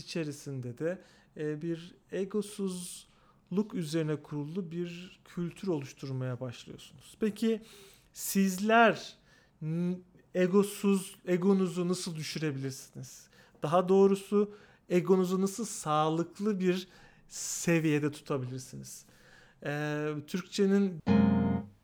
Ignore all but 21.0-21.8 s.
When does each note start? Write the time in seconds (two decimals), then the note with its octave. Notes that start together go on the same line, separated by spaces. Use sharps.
21.07 F#2 C3 G#3 A#3 G#5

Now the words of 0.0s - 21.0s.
içerisinde de e, bir egosuzluk üzerine kurulu bir kültür oluşturmaya başlıyorsunuz. Peki sizler egosuz egonuzu nasıl düşürebilirsiniz? Daha doğrusu egonuzu nasıl sağlıklı bir seviyede tutabilirsiniz? Ee, Türkçenin